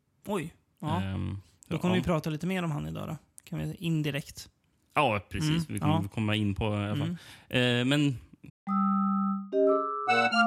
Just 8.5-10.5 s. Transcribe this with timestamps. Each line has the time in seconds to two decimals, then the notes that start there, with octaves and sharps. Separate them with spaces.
8.67 G3 D#6 E6
9.52 C#4 G4 D#5
9.67 G#4 D6 E6
10.08 A#2 F#5 E6
10.31 A3 F5 D6 F6